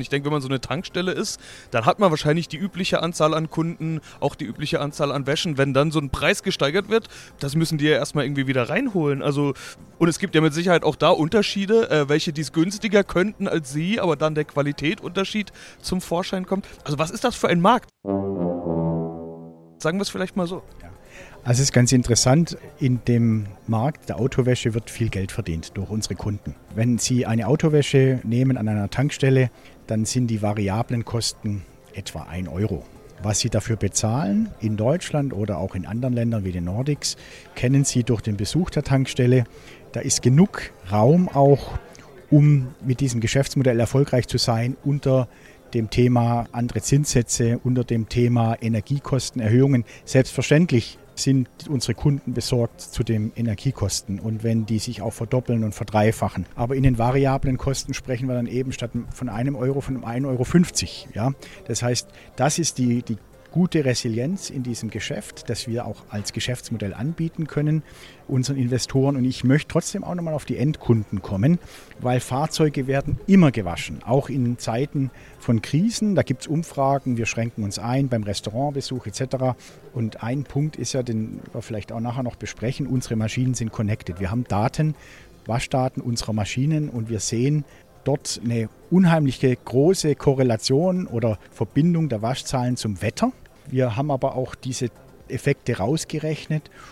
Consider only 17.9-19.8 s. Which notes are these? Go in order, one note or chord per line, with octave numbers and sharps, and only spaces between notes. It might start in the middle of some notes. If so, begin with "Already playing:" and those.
G2
F2
E2